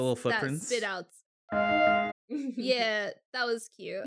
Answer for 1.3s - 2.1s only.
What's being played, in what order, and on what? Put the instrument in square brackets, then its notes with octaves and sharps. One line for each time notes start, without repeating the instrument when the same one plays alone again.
[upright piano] G#3 [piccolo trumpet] F5
[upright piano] D#4
G#3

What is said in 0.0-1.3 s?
little that footprints. spit out.